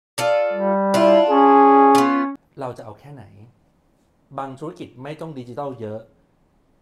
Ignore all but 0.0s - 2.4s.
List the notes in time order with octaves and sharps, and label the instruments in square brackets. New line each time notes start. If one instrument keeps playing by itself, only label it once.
[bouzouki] F4 A4 D5
[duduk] G3
[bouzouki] D4 F4 [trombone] E4
[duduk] C#4 [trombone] G#4
[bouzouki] B3 F4